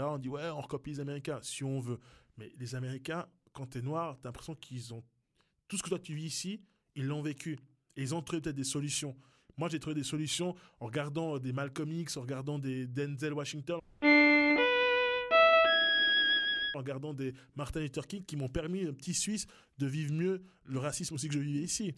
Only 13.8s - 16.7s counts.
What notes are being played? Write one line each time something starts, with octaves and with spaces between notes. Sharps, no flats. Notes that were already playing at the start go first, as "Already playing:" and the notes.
D4 C7
B4
E5
G#6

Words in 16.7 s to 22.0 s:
en regardant des Martin Luther King qui m'ont permis, un petit Suisse, de vivre mieux le racisme aussi que je vivais ici.